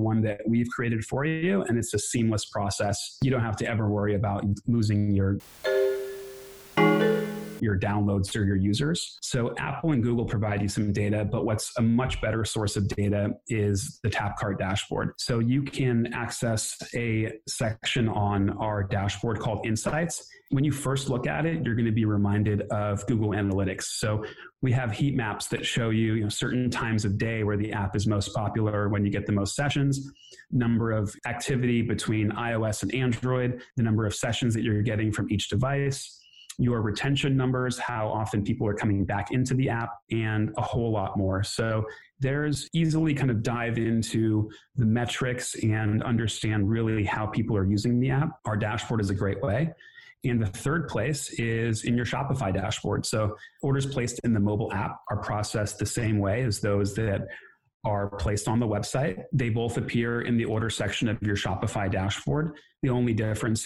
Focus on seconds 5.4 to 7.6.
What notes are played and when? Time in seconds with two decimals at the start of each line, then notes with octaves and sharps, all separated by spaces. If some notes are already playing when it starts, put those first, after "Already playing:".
5.64 G4 C5 D#5
6.77 E3 G#3 D#4 F4 G#4 G#5
7.00 A4 B4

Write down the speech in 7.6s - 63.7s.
your downloads or your users. So Apple and Google provide you some data, but what's a much better source of data is the Tapcart dashboard. So you can access a section on our dashboard called Insights. When you first look at it, you're going to be reminded of Google Analytics. So we have heat maps that show you, you know, certain times of day where the app is most popular, when you get the most sessions, number of activity between iOS and Android, the number of sessions that you're getting from each device, your retention numbers, how often people are coming back into the app, and a whole lot more. So there's easily kind of dive into the metrics and understand really how people are using the app. Our dashboard is a great way. And the third place is in your Shopify dashboard. So orders placed in the mobile app are processed the same way as those that are placed on the website. They both appear in the order section of your Shopify dashboard. The only difference